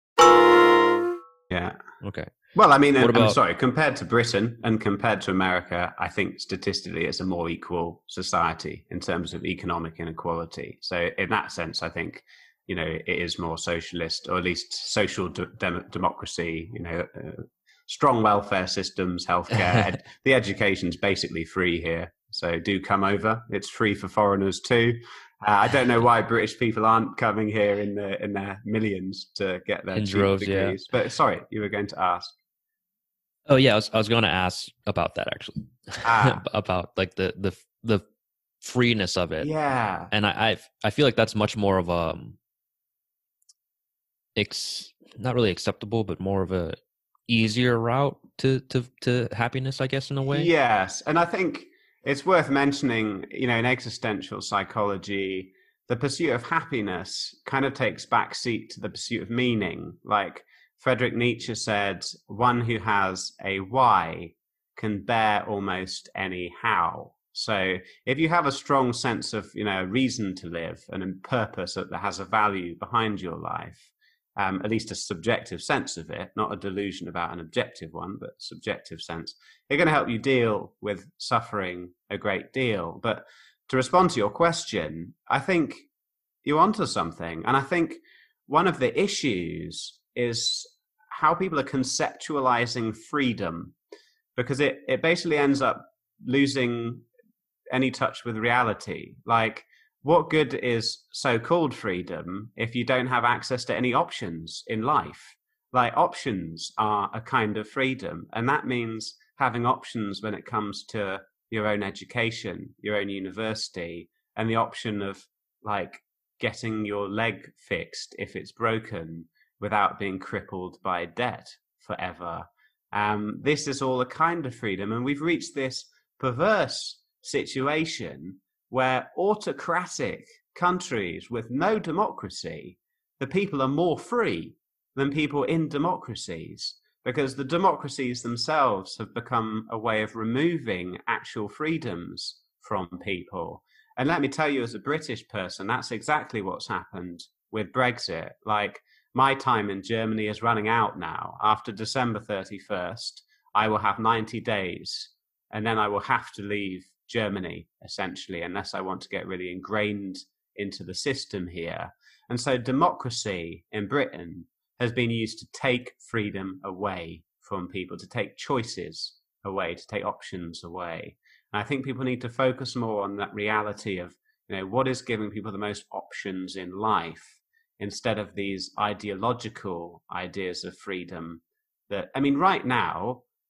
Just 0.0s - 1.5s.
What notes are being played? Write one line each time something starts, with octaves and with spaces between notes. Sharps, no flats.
G#2 F4 A#4 B4 G#5 C6 C#6 E6